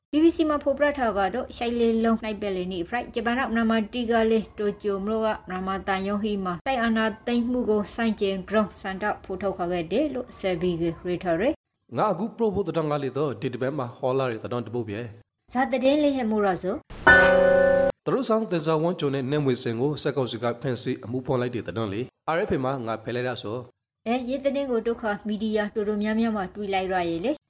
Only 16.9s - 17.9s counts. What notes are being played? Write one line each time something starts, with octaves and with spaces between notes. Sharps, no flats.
F#3 C4 D#4 G4 F#6 A6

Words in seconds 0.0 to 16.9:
BBC မှာဖော်ပြထားကတော့ရှိုက်လေးလုံးနိုင်ပဲလေနီဖရိုက်ဂျပန်ကနမတီကလေးတိုကျိုမလို့ကနမတန်ယုံဟီမှာတိုက်အာနာသိမ့်မှုကိုစိုင်းကျင် ground စန်တော့ဖိုးထုတ်ခခဲ့တယ်လို့ဆယ်ဘီကရီထော်ရ ငါအခုပရိုဘိုတတောင်ကလေးတော့ဒီတပတ်မှာဟောလာရတဲ့တောင်တပုတ်ပြဲဇာတတဲ့လေးဟဲမိုရဆို